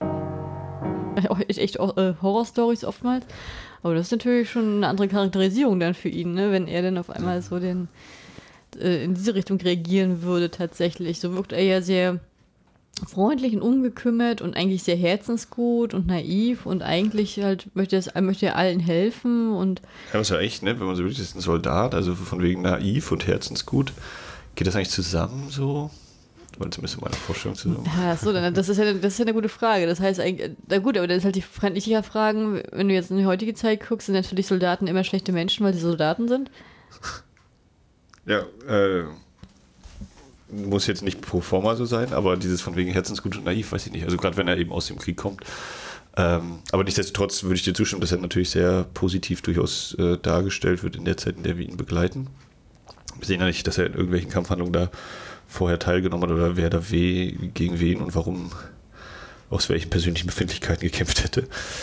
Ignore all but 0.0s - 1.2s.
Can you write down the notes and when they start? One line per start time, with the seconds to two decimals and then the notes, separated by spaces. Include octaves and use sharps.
0.01 F#1 F#2 D#3 F#3 D#4
0.81 A1 G#2 D#3 F#3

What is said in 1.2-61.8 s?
echt äh, Horrorstories oftmals. Aber das ist natürlich schon eine andere Charakterisierung dann für ihn, ne? wenn er dann auf einmal so den äh, in diese Richtung reagieren würde tatsächlich. So wirkt er ja sehr freundlich und ungekümmert und eigentlich sehr herzensgut und naiv und eigentlich halt möchte er möchte allen helfen und ja, was ja echt, ne, wenn man so wirklich ist ein Soldat, also von wegen naiv und herzensgut, geht das eigentlich zusammen so? Weil zumindest in meiner Vorstellung zusammen. Ja, so, dann, das ist ja, das ist ja eine gute Frage. Das heißt eigentlich, na gut, aber das ist halt die freundliche Fragen, wenn du jetzt in die heutige Zeit guckst, sind natürlich Soldaten immer schlechte Menschen, weil sie Soldaten sind. Ja, äh, muss jetzt nicht pro forma so sein, aber dieses von wegen Herzensgut und naiv, weiß ich nicht. Also gerade wenn er eben aus dem Krieg kommt. Ähm, aber nichtsdestotrotz würde ich dir zustimmen, dass er natürlich sehr positiv durchaus äh, dargestellt wird in der Zeit, in der wir ihn begleiten. Wir sehen ja nicht, dass er in irgendwelchen Kampfhandlungen da vorher teilgenommen hat oder wer da weh, gegen wen und warum, aus welchen persönlichen Befindlichkeiten gekämpft hätte.